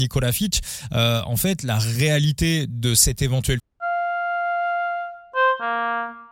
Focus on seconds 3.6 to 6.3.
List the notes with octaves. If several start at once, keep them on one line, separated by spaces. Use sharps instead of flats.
F5
C5
A#3